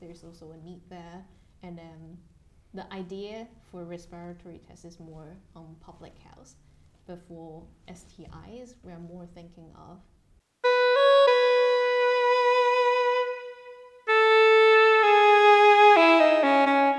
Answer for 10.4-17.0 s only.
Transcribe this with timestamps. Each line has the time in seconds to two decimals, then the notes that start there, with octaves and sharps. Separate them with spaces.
10.64 B4
10.96 C#5
11.27 B4
14.08 A4
15.03 G#4
15.96 E4
16.20 D#4
16.43 C#4
16.66 C#4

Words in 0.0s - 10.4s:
There's also a need there, and then the idea for respiratory tests is more on public health. But for STIs, we're more thinking of